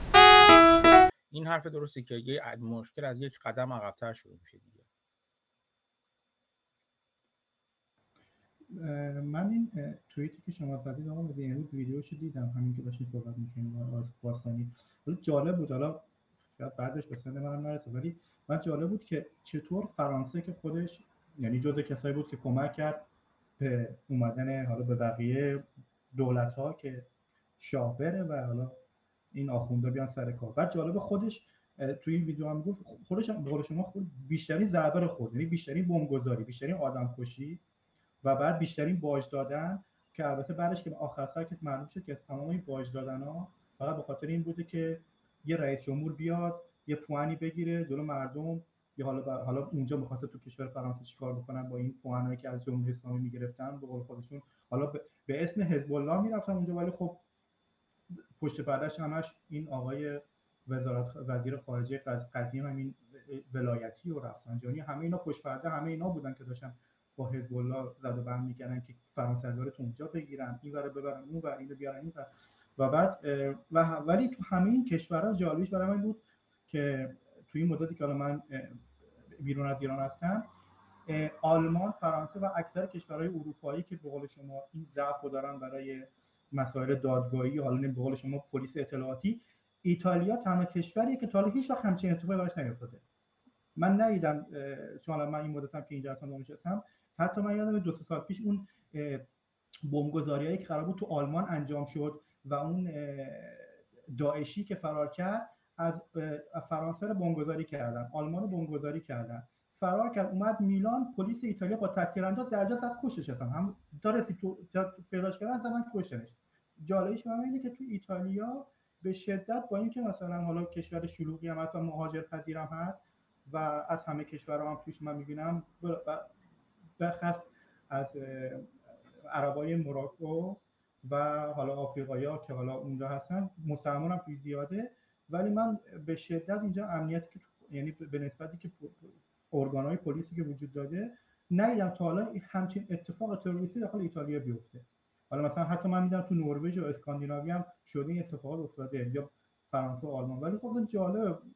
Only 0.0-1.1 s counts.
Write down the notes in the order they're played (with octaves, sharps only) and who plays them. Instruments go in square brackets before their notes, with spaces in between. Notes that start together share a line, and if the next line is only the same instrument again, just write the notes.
[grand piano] F#4 [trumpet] G#4
[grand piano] E4
E4
F#4